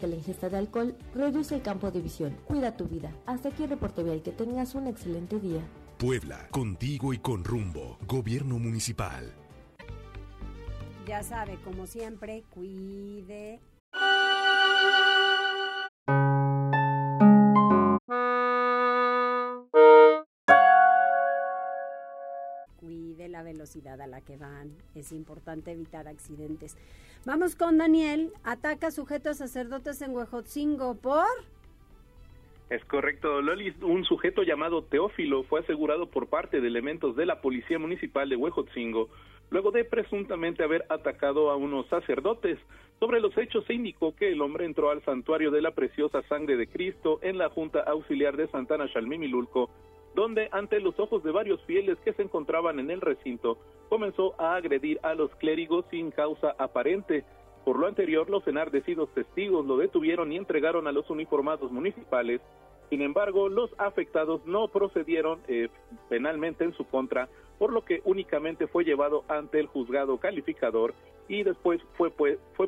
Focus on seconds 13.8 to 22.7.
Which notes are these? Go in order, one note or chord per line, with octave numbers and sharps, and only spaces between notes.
G4 F#6
C#3
A5
G#3
C6
F#2
B3
D#4 A#4
C#5 F5 F#5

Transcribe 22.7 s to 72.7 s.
cuide la velocidad a la que van. Es importante evitar accidentes. Vamos con Daniel. Ataca sujeto a sacerdotes en Huejotzingo por... Es correcto, Loli. Un sujeto llamado Teófilo fue asegurado por parte de elementos de la Policía Municipal de Huejotzingo luego de presuntamente haber atacado a unos sacerdotes. Sobre los hechos se indicó que el hombre entró al santuario de la preciosa sangre de Cristo en la Junta Auxiliar de Santana Chalmimilulco donde ante los ojos de varios fieles que se encontraban en el recinto, comenzó a agredir a los clérigos sin causa aparente. Por lo anterior, los enardecidos testigos lo detuvieron y entregaron a los uniformados municipales. Sin embargo, los afectados no procedieron eh, penalmente en su contra, por lo que únicamente fue llevado ante el juzgado calificador y después fue, fue